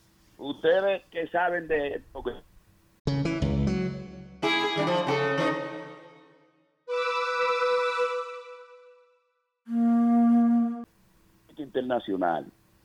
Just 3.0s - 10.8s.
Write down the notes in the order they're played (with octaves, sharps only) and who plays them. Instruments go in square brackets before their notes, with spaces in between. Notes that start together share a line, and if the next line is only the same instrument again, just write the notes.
[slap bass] C#3
E3
C#2
F#3
[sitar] A#3 E4 G#4
G#4
D#3 G3 D4
F3
C#3 F#4 A4
E3 D#4
[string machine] B4 D6 E6
[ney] A#3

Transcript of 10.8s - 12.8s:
internacional,